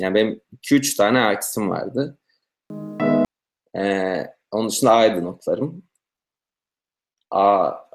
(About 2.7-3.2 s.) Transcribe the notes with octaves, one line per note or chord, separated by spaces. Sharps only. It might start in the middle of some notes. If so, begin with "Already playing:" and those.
Already playing: D#3 G#3
D#3 G#3 B3 E5